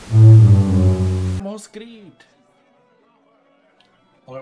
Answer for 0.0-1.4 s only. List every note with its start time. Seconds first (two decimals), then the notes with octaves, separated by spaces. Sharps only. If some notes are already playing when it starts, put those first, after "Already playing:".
0.11 A2
0.40 G2
0.68 F#2